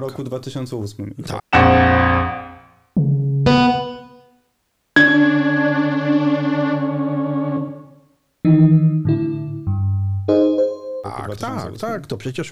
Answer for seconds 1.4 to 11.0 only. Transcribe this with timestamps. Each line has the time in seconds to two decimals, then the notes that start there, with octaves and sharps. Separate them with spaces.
1.53 A#1 F2 F#5 E7
2.97 C#3
3.46 B3
4.96 D3 C#4 D4 G#6
8.45 D#3 E3 D#4
9.05 A2 D3 E4
9.67 G2
10.28 D#4 G#4 C5 D#5
10.58 C5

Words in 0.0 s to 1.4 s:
o roku 2008. Tak,